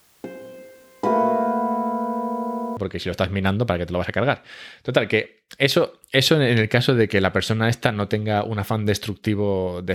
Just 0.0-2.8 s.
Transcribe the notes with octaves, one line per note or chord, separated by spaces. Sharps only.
C5
A3 A#3 F#4 B4